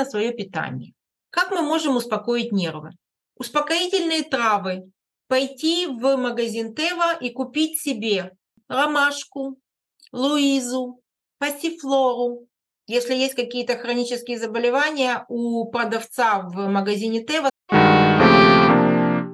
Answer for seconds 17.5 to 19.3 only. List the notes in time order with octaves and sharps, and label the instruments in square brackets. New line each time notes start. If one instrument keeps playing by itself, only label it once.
[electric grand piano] G2 D#3 G#3 [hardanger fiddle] F#4
[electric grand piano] D#2 C#3 F3 A3 C4 [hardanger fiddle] G4
[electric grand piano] C3 F3 A#3 D4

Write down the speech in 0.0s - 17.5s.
свое питание. Как мы можем успокоить нервы? Успокоительные травы. Пойти в магазин Тева и купить себе ромашку, луизу, пассифлору. Если есть какие-то хронические заболевания, у продавца в магазине Тева